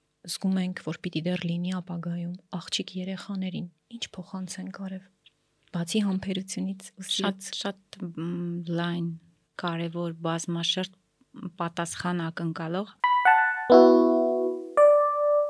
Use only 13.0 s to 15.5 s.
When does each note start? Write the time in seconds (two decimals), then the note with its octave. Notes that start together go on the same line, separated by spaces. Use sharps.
13.04 B5
13.25 F#5 A5
13.70 B3 E4 F#4
14.77 D5